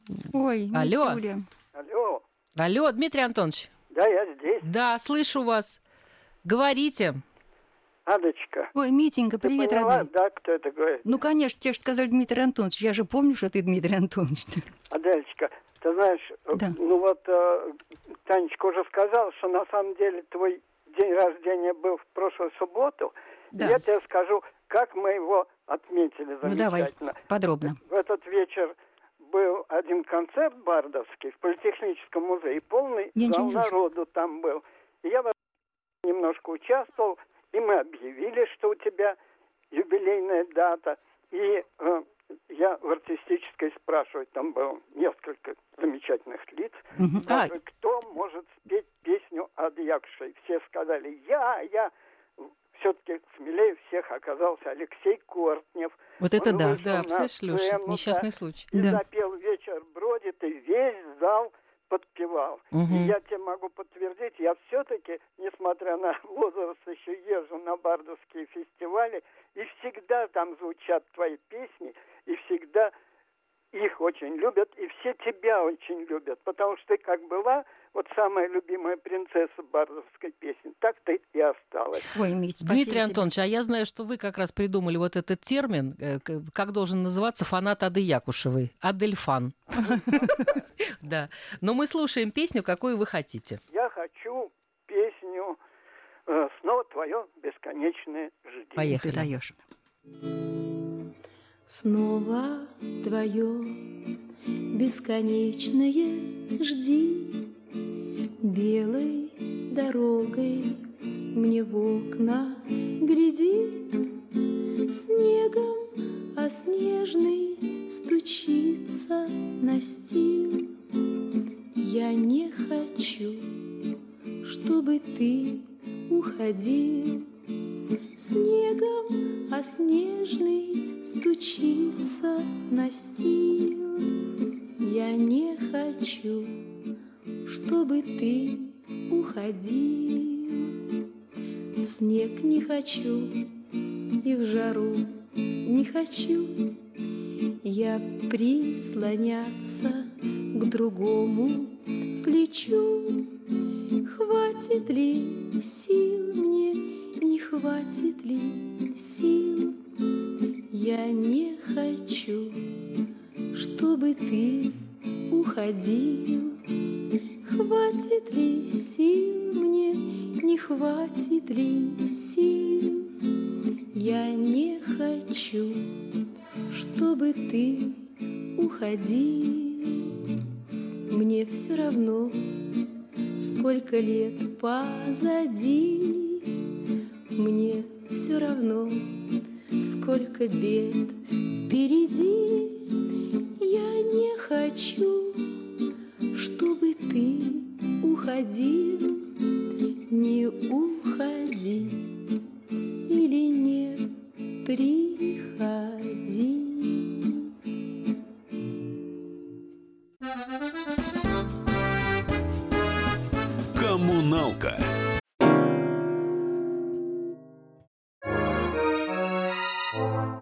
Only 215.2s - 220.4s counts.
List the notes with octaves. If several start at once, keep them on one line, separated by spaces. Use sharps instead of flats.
C3 D#3 G3 A#3 B3 C#4 D#4 F4
D#2 G#2 F4 C#5
D#4 A#4 D#6 D7
F#3 C#5 E6
A#5 B5 D#6 F6 A#6 B6
A2 C4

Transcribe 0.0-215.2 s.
Ой, Алло. Митюля. Алло, Алло, Дмитрий Антонович. да, я здесь. Да, слышу вас. Говорите. Адочка. Ой, Митенька, Ты привет, поняла, родной. да, кто это говорит? Ну, конечно, тебе же сказали Дмитрий Антонович. Я же помню, что ты Дмитрий Антонович. Аделечка, ты знаешь, Да. ну вот э, Танечка уже сказала, что на самом деле твой день рождения был в прошлую субботу. Да. Я тебе скажу, как мы его отметили Ну, давай, замечательно. подробно. В этот вечер был один концерт бардовский в Политехническом музее, полный зал не слышу. народу там был. И я немножко участвовал, и мы объявили, что у тебя юбилейная дата. И э, я в артистической спрашиваю, там было несколько замечательных лиц. А, даже кто может спеть песню Ады Якушевой. Все сказали, я, я. Все-таки смелее всех оказался Алексей Кортнев. Вот это Он да. Да, представляешь, Леша, несчастный случай. И Да. запел «Вечер бродит», и весь зал подпевал. Мгм. И я тебе могу подтвердить, я все-таки, несмотря на возраст, еще езжу на бардовские фестивали, и всегда там звучат твои песни, и всегда их очень любят, и все тебя очень любят, потому что ты как была вот самая любимая принцесса бардовской песни, так ты и осталась. Ой, Мить, Дмитрий тебе. Антонович, а я знаю, что вы как раз придумали вот этот термин, э, как должен называться фанат Ады Якушевой. Адельфан. Да. Но мы слушаем песню, какую вы хотите. Я хочу песню э, «Снова твое бесконечное жди». Ты Поехали. даешь. Снова твое бесконечное жди Белой дорогой мне в окна гляди Снегом, а снежный стучится настил Я не хочу, чтобы ты уходил. Снегом, а снежный стучится настил. Я не хочу, чтобы ты уходил. В снег не хочу и в жару не хочу. Я прислоняться к другому плечу. Хватит ли сил мне, не хватит ли сил? Я не хочу, чтобы ты уходил. Хватит ли сил мне, не хватит ли сил? Я не хочу, чтобы ты уходил. Мне все равно, сколько лет позади. Мне все равно, сколько бед впереди. Я не хочу, чтобы ты уходил. Не уходи или не приходи. Коммуналка